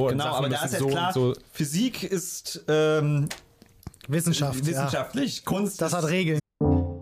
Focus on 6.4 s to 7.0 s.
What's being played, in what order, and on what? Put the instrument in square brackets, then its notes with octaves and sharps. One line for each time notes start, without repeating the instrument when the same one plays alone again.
[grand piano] F2 D3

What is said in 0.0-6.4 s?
und Genau, Sachen aber da ist halt so klar, und so. Physik ist ähm, Wissenschaft. wissenschaftlich, Kunst Das hat Regeln.